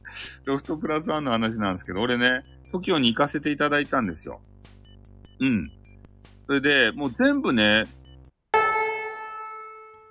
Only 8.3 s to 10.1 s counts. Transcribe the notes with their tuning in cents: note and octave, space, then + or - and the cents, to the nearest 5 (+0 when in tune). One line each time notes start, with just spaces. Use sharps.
A4 -15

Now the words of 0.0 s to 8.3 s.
ロフトプラスワンの話なんですけど、俺ね、TOKIO に行かせていただいたんですよ。うん。それで、もう全部ね、